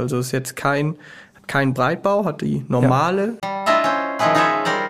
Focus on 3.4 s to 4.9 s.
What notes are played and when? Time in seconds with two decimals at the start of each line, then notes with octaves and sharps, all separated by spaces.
3.43 G3
3.66 D4 E4 F4 D#5 E5
3.84 C#4 C5
4.19 D#3 F3 G#3 E4 G#4 B4
4.35 D#4 F4 G#4 B4 C#5 E5
4.65 G3 A#4 C5 D5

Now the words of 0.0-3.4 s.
Also ist jetzt kein kein Breitbau, hat die normale, ja.